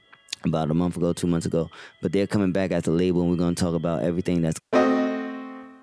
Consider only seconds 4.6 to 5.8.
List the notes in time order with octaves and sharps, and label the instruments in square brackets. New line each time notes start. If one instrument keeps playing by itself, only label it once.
[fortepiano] A3 C4 F#4 D#5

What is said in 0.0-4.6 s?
about a month ago, two months ago. But they're coming back as a label, and we're going to talk about everything that's